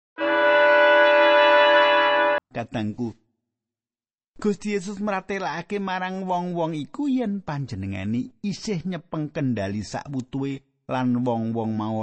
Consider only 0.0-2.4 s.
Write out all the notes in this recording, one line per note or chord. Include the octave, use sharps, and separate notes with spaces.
C#3 D4 E4 B4